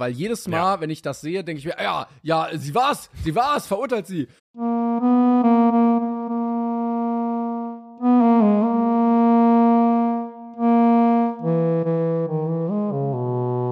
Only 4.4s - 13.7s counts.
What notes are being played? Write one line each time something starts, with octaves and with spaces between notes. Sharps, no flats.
A#3
B3
A#3
A#3
A#3
A#3
B3
A#3
G#3
A#3
A#3
E3
E3
D#3
E3
G#3
C#3
B2